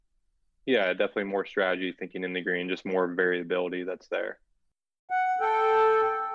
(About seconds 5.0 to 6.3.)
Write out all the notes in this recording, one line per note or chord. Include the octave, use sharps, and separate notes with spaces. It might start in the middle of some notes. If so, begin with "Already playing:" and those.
F#5
A4 G5